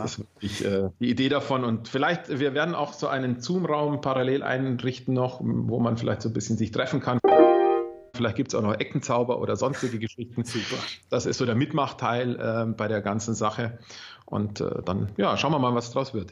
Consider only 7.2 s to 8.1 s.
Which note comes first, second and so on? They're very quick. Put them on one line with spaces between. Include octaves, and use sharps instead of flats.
G4 G5 D#5 A#4 F4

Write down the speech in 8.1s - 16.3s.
Vielleicht gibt es auch noch Eckenzauber oder sonstige Geschichten. Super. Das ist so der Mitmachteil äh, bei der ganzen Sache. Und äh, dann, ja, schauen wir mal, was draus wird.